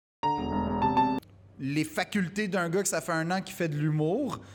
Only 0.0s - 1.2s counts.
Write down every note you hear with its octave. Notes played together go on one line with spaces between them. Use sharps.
D3 A#5
E1
E1
E2
C3 A5
C3 A5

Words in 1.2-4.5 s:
les facultés d'un gars que ça fait un an qui fait de l'humour.